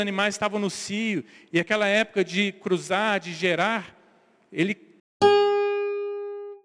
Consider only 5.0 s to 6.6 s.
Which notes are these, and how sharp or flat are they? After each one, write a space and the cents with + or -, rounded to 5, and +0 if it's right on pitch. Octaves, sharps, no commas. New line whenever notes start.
G#4 -30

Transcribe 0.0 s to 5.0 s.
animais estavam no cio, e aquela época de cruzar, de gerar, ele